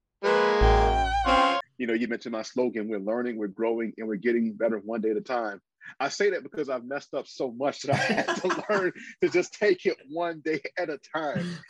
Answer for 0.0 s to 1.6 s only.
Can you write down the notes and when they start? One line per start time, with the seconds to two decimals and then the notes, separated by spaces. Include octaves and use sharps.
0.24 F3 G#3 A#3 B4
0.61 A1 F#2 G5
1.26 C4 C#4 C#5 F5 C6